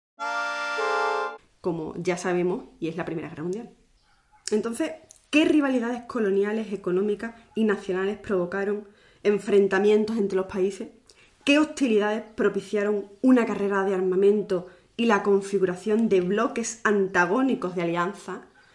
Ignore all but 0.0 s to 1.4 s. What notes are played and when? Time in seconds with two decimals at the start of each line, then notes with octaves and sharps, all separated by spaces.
0.20 A#3 D4 F5
0.77 G#4 A4 C5